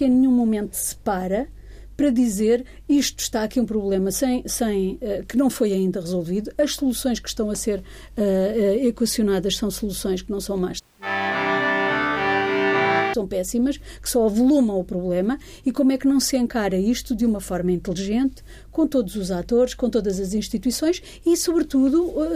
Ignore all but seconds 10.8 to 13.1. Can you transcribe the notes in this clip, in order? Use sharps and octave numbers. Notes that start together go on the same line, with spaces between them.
G2 G3 E4 A4
C3 E3 G3 D4 D5
C3 G3 D4
D2 D3 A3 D4 A4
A2 G3 D4 G4
C3 G3 D4
A2 E3 G3 E4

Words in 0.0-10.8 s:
em nenhum momento se para? Para dizer isto está aqui um problema sem, sem, uh, que não foi ainda resolvido, as soluções que estão a ser uh, uh, equacionadas são soluções que não são más,